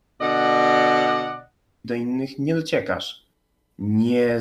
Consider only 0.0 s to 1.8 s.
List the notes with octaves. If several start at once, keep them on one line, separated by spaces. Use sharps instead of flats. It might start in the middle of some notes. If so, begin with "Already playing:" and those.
B2 D3 D5 D#5 F#5